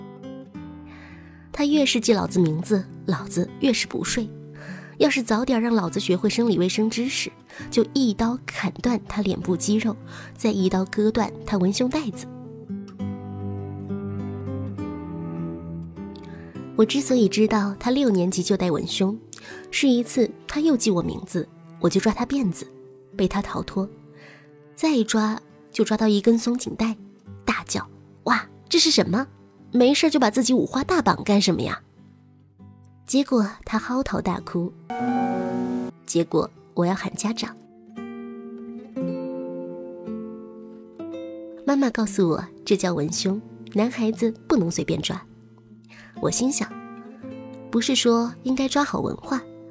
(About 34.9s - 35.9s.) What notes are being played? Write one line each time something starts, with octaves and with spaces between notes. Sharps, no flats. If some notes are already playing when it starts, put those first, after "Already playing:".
Already playing: A#3 F#5
B2
G5
F#3
F#3
B2
B2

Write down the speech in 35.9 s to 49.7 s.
结果我要喊家长。妈妈告诉我，这叫文胸，男孩子不能随便抓。我心想，不是说应该抓好文化，